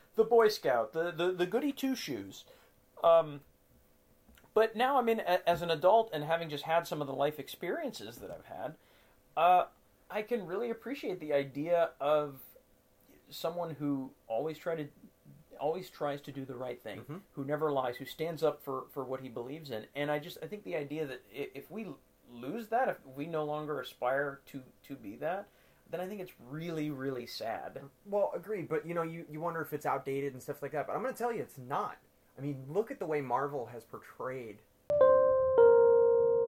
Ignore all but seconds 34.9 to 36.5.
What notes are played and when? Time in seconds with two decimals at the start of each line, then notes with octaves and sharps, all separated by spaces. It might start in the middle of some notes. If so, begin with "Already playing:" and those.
Already playing: D5
35.01 C5
35.58 A#4